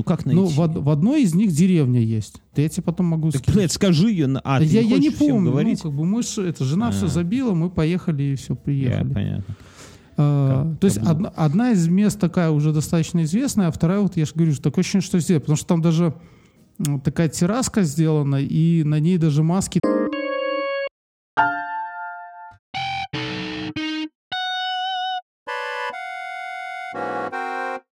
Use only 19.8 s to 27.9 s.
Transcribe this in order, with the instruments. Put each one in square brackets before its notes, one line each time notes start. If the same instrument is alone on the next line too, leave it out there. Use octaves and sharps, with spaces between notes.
[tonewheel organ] G#3 A#3 [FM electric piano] D4 D#4 C5
[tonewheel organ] C#5
[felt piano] F5 A5 F6 G6
[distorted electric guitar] F#5 G5
D#4 A4
D#4
[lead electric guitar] F#5
[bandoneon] B4 C#5 D5 A5 B5 C6
F5 F#5
G#2 E3 A#3 C#4 F#4
C4 F#4 A#4 C5 G5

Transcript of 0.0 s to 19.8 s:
как найти? Ну, в, в одной из них деревня есть. Да я тебе потом могу Так, блядь, скажи ее. А, Да ты я, не я не помню. Ну, говорить? как бы мы ж, это, жена все А. забила, мы поехали и все, Я, приехали. понятно. А, Как- то есть было? одна, одна из мест такая уже достаточно известная, а вторая, вот я же говорю, что такое ощущение, что сделать. Потому что там даже такая терраска сделана, и на ней даже маски